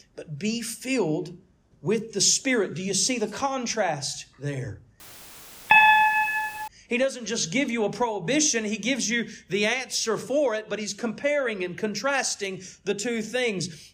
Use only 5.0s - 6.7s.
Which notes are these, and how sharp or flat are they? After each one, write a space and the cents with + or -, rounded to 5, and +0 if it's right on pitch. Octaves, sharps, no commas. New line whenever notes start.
A5 -40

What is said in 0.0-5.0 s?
but be filled with the Spirit. Do you see the contrast there?